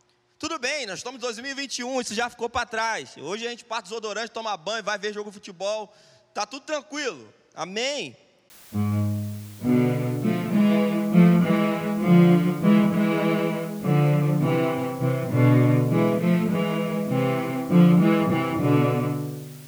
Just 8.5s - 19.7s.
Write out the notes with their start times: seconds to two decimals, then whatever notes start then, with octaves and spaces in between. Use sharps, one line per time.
8.74 G#2
9.63 B2 D3
10.23 F3 A3
10.52 E3 G#3
11.12 F3 A3
11.42 E3 G#3
12.02 D3 F3
12.61 E3 G#3
12.91 E3 G#3
13.81 D3 F3
14.41 C3 E3
15.01 C3 E3
15.30 B2 D3
15.90 E3 G#3
16.20 F3 A3
16.50 E3 G#3
17.10 C3 E3
17.69 D3 F3
17.99 E3 G#3
18.29 C3 E3
18.59 B2 D3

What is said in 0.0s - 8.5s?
Tudo bem, nós estamos em 2021, isso já ficou para trás. Hoje a gente parte desodorante, toma banho, vai ver jogo de futebol, está tudo tranquilo. Amém?